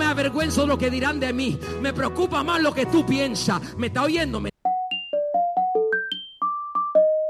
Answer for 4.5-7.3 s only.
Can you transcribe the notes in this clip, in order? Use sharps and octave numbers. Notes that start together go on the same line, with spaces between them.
F#5
F7
D5
F5
F#5
A4
G6
G7
D6
D6
D#5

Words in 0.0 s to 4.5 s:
me avergüenzo de lo que dirán de mí. Me preocupa más lo que tú piensas. ¿Me estás oyendo? ¿Me